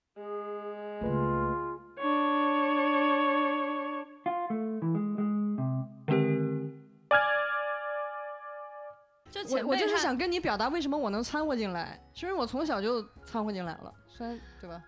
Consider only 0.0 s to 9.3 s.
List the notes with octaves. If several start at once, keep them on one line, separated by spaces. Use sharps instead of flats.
G#3 G#4
C#2 A3 A#3 F4 B4 D#5
D4 C#5
F4
A3
E3
G#3
G#3
C3
D3 D#3 G#3 C4 G4 A#4
D5 G#5 F6 G#6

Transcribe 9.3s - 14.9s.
就前辈我我就是想跟你表达为什么我能掺和进来，是因为我从小就掺和进来了，虽然对吧？